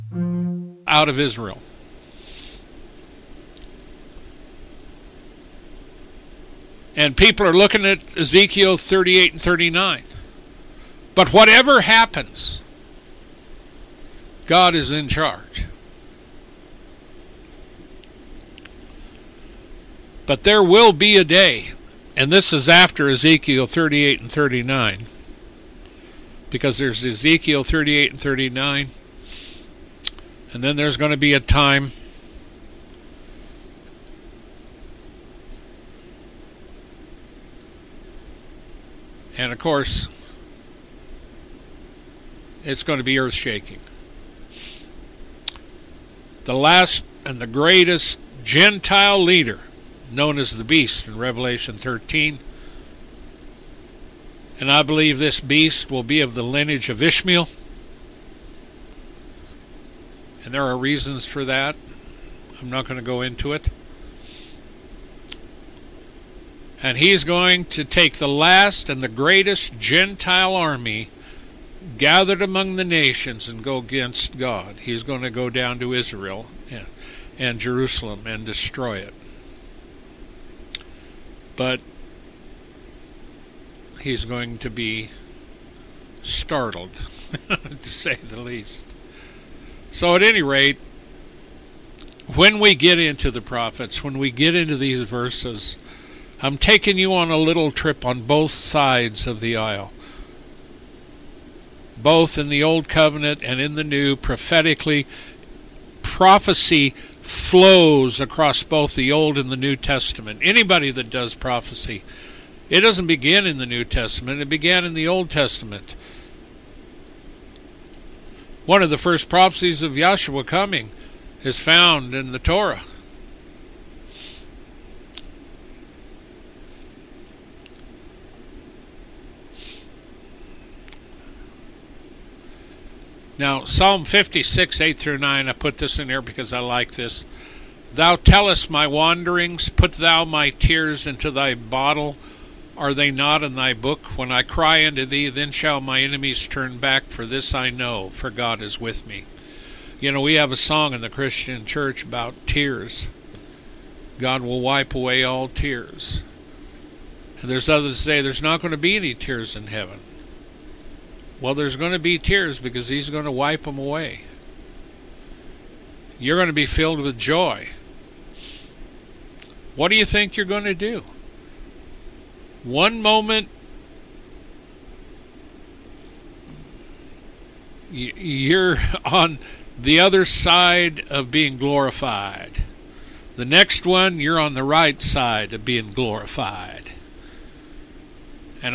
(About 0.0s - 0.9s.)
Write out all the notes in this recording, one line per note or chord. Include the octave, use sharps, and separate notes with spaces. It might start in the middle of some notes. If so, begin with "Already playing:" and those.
Already playing: A2
F3